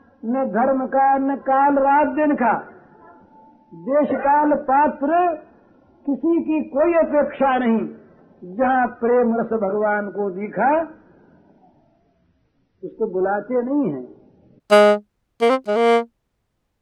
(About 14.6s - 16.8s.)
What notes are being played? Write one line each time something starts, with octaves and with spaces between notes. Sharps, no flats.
G#3
A#3
C4
G#3
A#3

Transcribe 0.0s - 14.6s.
न धर्म का, न काल रात दिन का। देश काल पात्र किसी की कोई अपेक्षा नहीं। जहाँ प्रेम रस भगवान को दिखा, उसको बुलाते नहीं हैं।